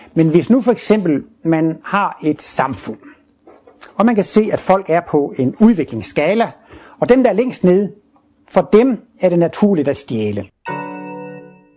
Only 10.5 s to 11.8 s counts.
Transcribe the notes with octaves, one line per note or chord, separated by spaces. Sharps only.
D3 F#3 B4 F#5 A#5 E7